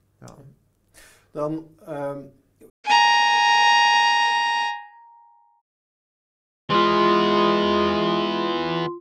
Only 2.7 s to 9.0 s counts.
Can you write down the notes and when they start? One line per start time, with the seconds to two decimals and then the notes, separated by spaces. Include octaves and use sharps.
2.86 G#5 A#5
6.70 E3 G#3 B3 F4 C6